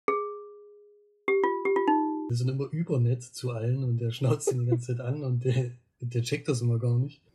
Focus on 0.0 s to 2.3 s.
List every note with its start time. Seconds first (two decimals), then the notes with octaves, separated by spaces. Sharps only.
0.08 G#4
1.28 G4
1.44 F4
1.65 G4
1.76 F4
1.88 D#4